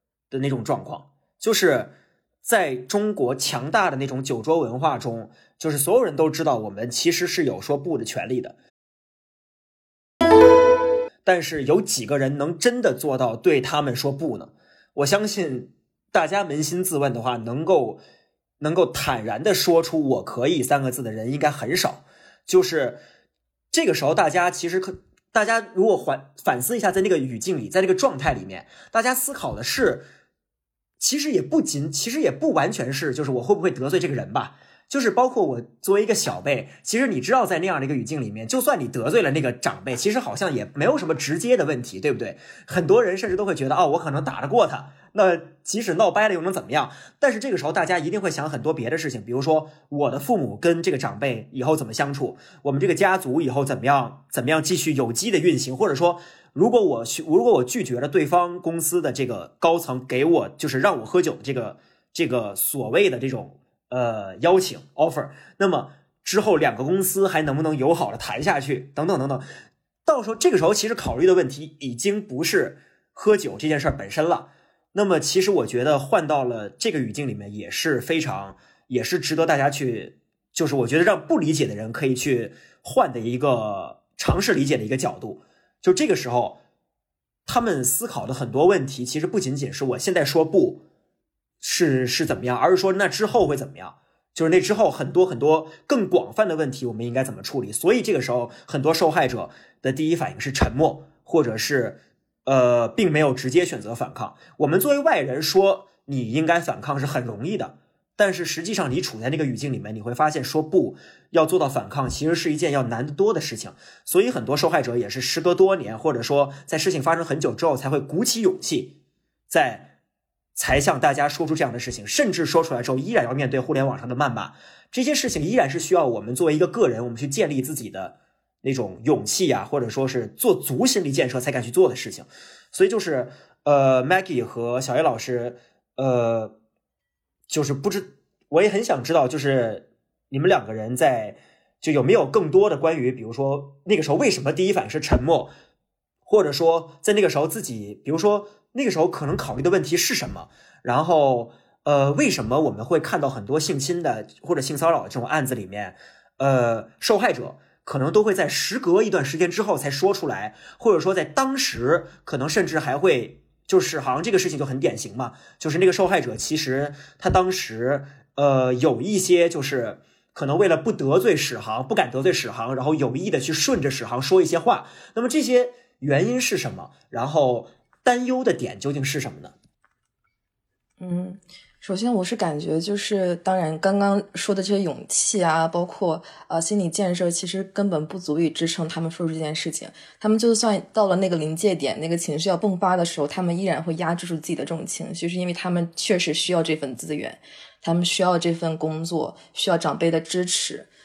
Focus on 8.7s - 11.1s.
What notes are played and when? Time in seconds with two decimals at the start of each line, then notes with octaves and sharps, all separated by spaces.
10.21 E4
10.31 A4
10.41 B4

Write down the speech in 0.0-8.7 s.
的那种状况，就是。在中国强大的那种酒桌文化中，就是所有人都知道我们其实是有说不的权利的。